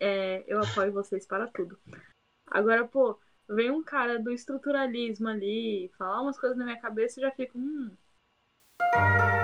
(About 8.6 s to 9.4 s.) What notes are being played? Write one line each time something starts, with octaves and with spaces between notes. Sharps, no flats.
F5
G2 G#3 A#4 C#6
A4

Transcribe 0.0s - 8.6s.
é, eu apoio vocês para tudo. Agora, pô, vem um cara do estruturalismo ali, falar umas coisas na minha cabeça e já fico, hum.